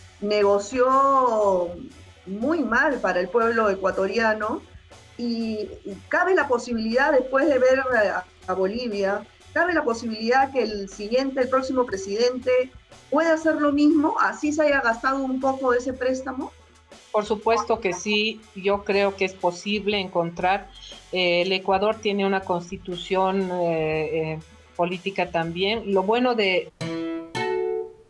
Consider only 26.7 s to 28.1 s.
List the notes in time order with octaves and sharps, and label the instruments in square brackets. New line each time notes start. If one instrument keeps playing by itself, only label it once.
[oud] E3
F#4 A4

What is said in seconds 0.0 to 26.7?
negoció muy mal para el pueblo ecuatoriano y, cabe la posibilidad, después de ver a, Bolivia, cabe la posibilidad que el siguiente, el próximo presidente pueda hacer lo mismo, así se haya gastado un poco de ese préstamo. Por supuesto que sí, yo creo que es posible encontrar. Eh, el Ecuador tiene una constitución eh, eh, política también. Lo bueno de,